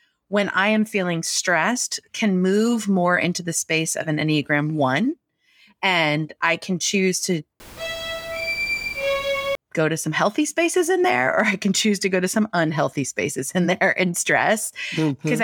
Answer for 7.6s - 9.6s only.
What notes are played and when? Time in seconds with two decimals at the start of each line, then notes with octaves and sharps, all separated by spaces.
7.77 E5
8.34 D7
8.99 C#5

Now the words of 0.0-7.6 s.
when I am feeling stressed, can move more into the space of an Enneagram one. And I can choose to